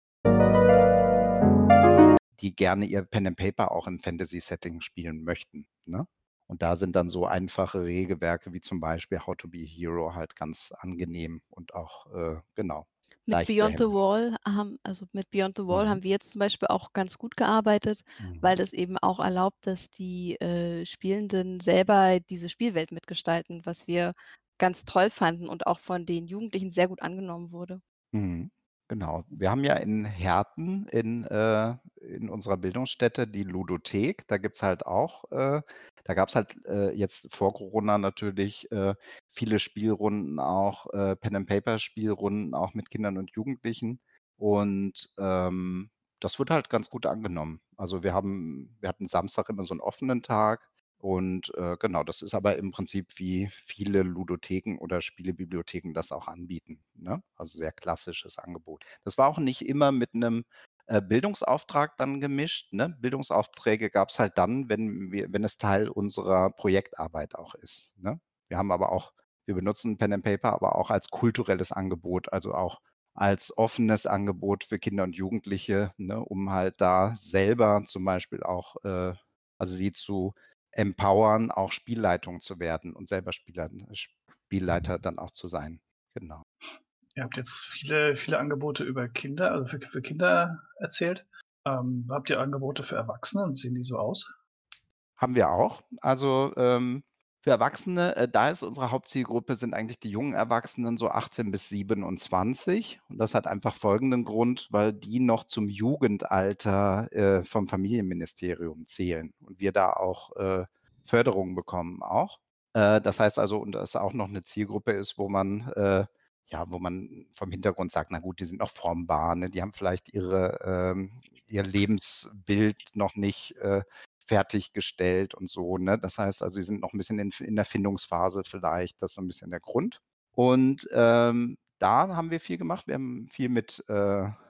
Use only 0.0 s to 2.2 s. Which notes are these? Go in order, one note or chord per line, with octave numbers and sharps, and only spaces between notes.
G#1 G#2 F#3 A#3 A#4 D5
B4 D#5
B4 D#5
D5 F5
F#2 D3 G#3 B3
D5 F5
F4 G#4
D#4 F#4